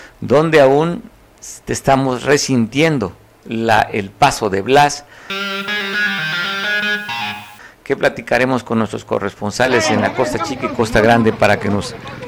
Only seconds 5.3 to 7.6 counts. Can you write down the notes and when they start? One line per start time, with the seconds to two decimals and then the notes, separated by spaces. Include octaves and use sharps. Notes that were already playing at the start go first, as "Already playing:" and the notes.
Already playing: G3
5.68 G#3
5.81 G3
5.93 G#3
6.07 G3
6.18 D#3
6.32 F3
6.44 G3
6.63 G#3
6.82 G#3
7.09 A#2
7.21 G#2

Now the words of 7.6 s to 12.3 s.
que platicaremos con nuestros corresponsales en la Costa Chica y Costa Grande para que nos